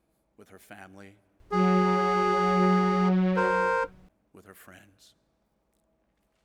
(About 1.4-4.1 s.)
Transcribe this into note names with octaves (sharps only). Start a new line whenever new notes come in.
F#3 G#4
A#4 C5